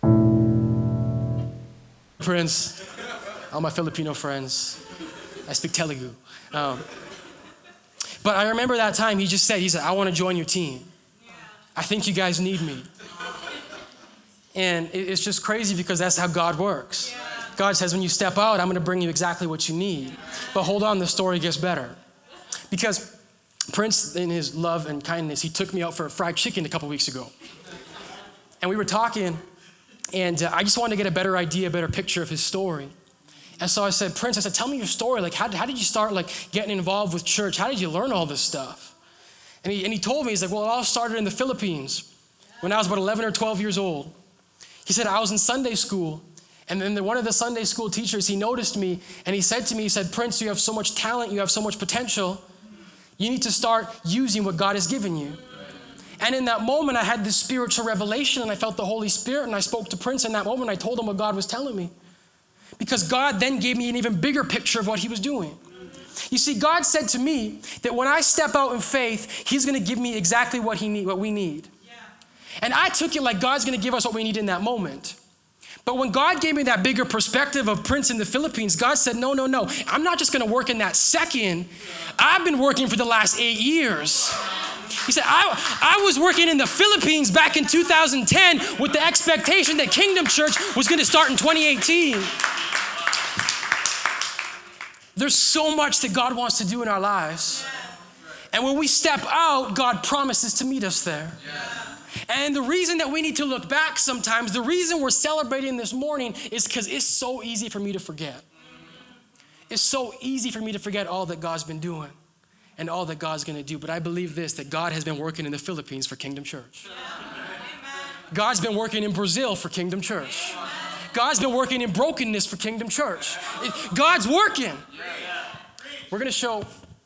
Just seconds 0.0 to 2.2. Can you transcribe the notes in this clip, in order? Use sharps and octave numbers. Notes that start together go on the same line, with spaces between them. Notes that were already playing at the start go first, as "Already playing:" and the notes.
E1 A2